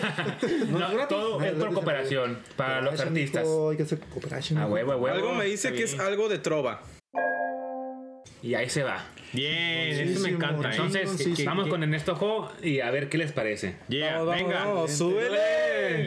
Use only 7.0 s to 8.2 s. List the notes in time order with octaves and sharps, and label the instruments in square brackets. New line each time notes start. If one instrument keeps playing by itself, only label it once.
[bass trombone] C4 [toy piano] D5 F5 A5